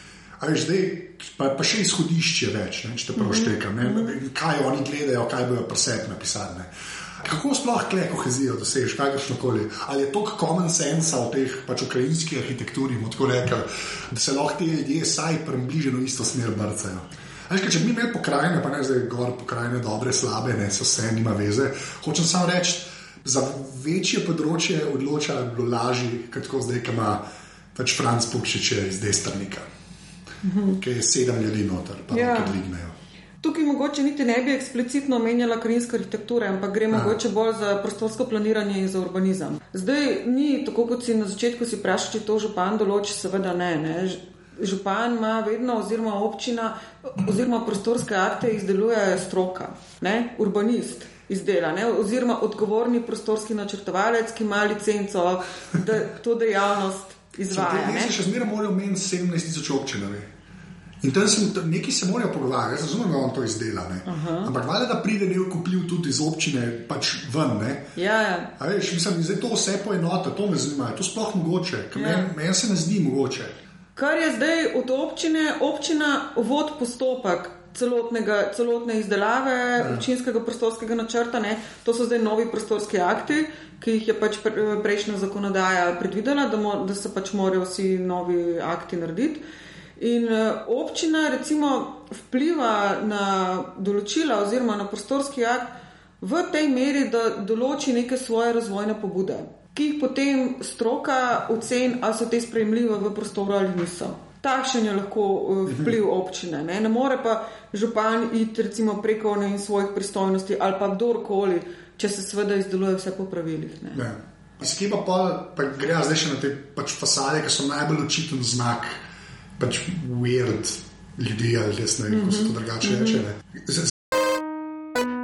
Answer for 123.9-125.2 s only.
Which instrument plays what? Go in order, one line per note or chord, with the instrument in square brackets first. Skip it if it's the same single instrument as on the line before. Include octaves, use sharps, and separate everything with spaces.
[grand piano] D#4 [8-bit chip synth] C5
[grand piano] B3 [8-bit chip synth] B4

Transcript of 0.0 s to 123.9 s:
A veš, zdaj pa, pa še izhodišče več, ne, če te prav štekam, mm -hmm. kaj oni gledajo, kaj bojo pri sebi napisali. Ne. Kako sploh kle kohezijo dosežeš, kakršno koli? Ali je to common sense v teh pač ukrajinski arhitekturi, rekel, da se lahko ti ljudje vsaj približno isto smer brcajo? Veš, če bi imeli pokrajine, pa ne zdaj govor pokrajine, dobre, slabe, ne so vse, nima veze. Hočem samo reči, za večje področje odloča, da bi bilo lažje, kot zdaj, ki ima pač Franc Pukšič iz Destrnika ki je sedem ljudi noter, pa ja. lahko dvignejo. Tukaj mogoče niti ne bi eksplicitno omenjala karinske arhitekture, ampak gre mogoče bolj za prostorsko planiranje in za urbanizem. Zdaj ni tako, kot si na začetku si vprašal, če to župan določi, seveda ne. ne. Župan ima vedno, oziroma občina, oziroma prostorske akte izdeluje stroka, ne? urbanist izdela, ne? oziroma odgovorni prostorski načrtovalec, ki ima licenco, da to dejavnost izvaja. Mi se še zmeraj morajo meniti 17 tisoč občin. In tam sem, neki se morajo pogovarjati, jaz razumem, da on to izdela. Uh -huh. Ampak valjda, da pride nek kupljiv tudi iz občine, pač ven. Ja, ja. Veš, mislim, da je to vse poenota, to me zanima, to sploh mogoče, ker ja. meni men se ne zdi mogoče. Kar je zdaj od občine, občina vod postopek celotne izdelave ja. občinskega prostorskega načrta, ne? to so zdaj novi prostorski akti, ki jih je pač prejšnja zakonodaja predvidela, da, mo, da se pač morajo vsi novi akti narediti. In uh, občina recimo vpliva na določila oziroma na prostorski akt v tej meri, da določi neke svoje razvojne pobude, ki jih potem stroka oceni, ali so te sprejemljive v prostoru ali niso. Takšen je lahko uh, vpliv občine. Ne? ne more pa župan iti recimo preko ne, svojih pristojnosti ali pa kdorkoli če se seveda izdeluje vse po pravilih. Skema pa, pa gre zdaj še na te pač fasade, ki so najbolj očiten znak, pač weird ljudi ali res ne vem, kako se to drugače reče. Mm -hmm.